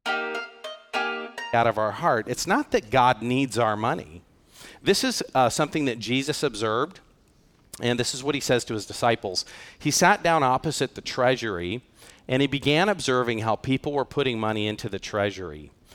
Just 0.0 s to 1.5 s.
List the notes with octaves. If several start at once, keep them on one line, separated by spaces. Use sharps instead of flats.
A#3 D#4 G4 D#5
F5
D#5
A#3 D#4 G4 G#5
A#5